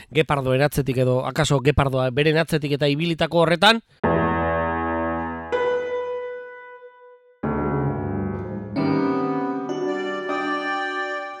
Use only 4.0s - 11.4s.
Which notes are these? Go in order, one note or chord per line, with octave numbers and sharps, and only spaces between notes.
E2
B4
D2 G#3
C#3
G2
F3
G#2
C3 D#3 G3 A#3 B3 C#4
D4 F#4
G3 D5
D4 D5 G5 D#6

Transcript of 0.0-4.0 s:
gepardo eratzetik edo, akaso gepardoa beren atzetik eta ibilitako horretan,